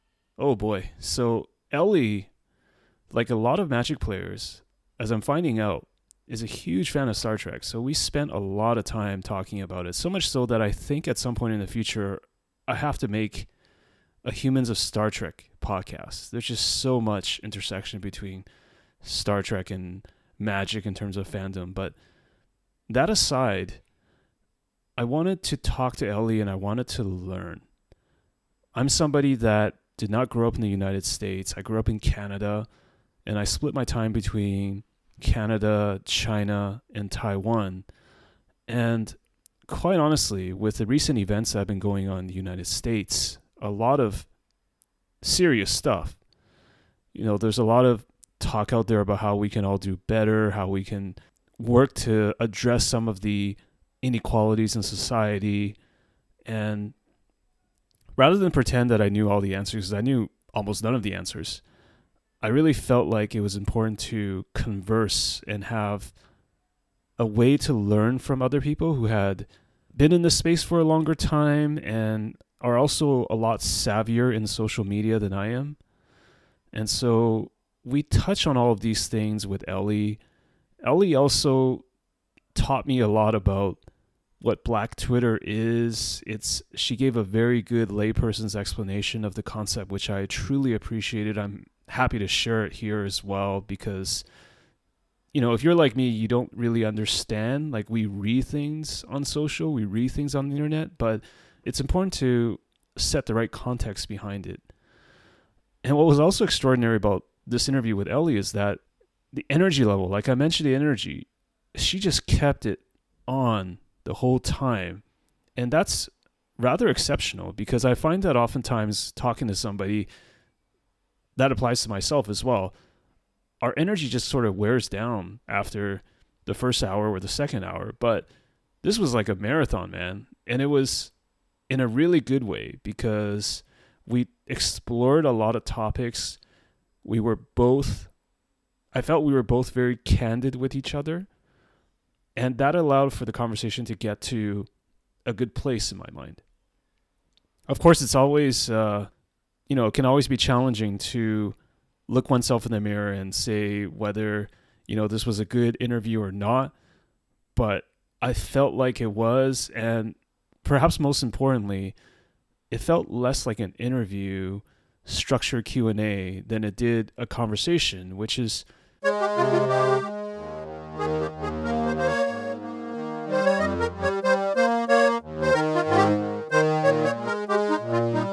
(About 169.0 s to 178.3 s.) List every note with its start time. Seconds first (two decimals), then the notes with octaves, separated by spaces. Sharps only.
169.04 G#3 C#5
169.21 G4
169.37 C3 F4
169.53 F4
169.69 G#3 G4
170.02 G#3
170.34 D#2
170.66 D#3
170.99 D#2 G#4
171.21 G4
171.32 D#2
171.42 G#4
171.64 A#3 A#4
171.86 C5
171.96 A#3 C5
172.07 C#5
172.29 G#2
172.61 A#3
172.94 D#3
173.27 G3 C5
173.45 C#5
173.59 F2 D#5
173.80 A#4
173.91 G3
174.02 C#5
174.23 G3 C5
174.56 A#3 C5
174.88 A#3 C#5
175.21 D#2
175.42 C5
175.54 D#3 A#4
175.75 F4
175.86 G#2 F4
175.97 G4
176.18 D#3
176.51 D#3 C5
176.83 A#2 C#5
177.05 C#5
177.16 G#3
177.26 A#4
177.48 G#3 G4
177.70 D#4
177.81 A#2
177.92 F4
178.13 G3 D#4